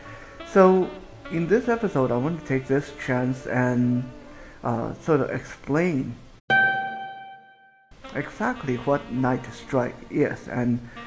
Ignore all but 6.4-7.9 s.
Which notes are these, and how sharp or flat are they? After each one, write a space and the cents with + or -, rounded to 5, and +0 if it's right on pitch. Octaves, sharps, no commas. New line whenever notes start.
G5 -15